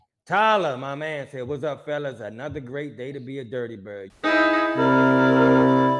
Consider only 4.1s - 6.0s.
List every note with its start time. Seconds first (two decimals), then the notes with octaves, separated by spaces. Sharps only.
4.23 D#4 E4 G#4
4.77 C3 E4 A#4 D5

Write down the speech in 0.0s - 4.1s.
Tyler, my man, said, "What's up, fellas? Another great day to be a dirty bird.